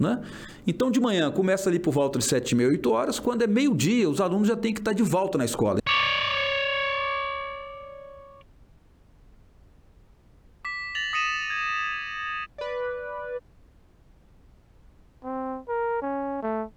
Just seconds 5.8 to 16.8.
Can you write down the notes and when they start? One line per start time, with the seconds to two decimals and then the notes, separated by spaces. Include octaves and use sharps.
5.87 C#5 D5
10.65 D6 B6
10.95 A6 A#6 F7 F#7
11.13 D#6 A#6 B6 C#7 D#7 E7
11.50 G#6
12.58 B4 D5
15.24 C4
15.68 A#4
16.02 C#4
16.42 A3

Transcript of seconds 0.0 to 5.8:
Né? Então, de manhã, começa ali por volta de 7 e meia, 8 horas. Quando é meio-dia, os alunos já têm que estar de volta na escola.